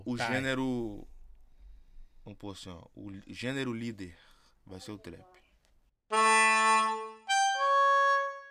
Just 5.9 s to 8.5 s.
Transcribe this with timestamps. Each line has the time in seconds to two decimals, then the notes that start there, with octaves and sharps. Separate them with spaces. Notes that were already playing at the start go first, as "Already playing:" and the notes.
6.13 A3
7.30 G5
7.57 C#5